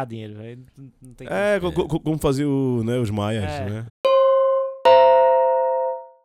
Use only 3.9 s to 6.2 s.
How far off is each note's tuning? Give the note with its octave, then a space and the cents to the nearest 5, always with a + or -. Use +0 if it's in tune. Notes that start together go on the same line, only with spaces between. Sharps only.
C5 +40 C6 +0
C5 -5 E5 +30 A#5 +0